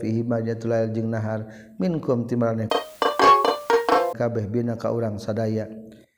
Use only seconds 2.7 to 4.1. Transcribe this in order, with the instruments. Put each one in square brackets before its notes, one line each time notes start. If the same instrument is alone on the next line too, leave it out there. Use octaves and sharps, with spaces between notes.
[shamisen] D#5
D5
F#4 G#4 C#5
D5
A#4
E3 F3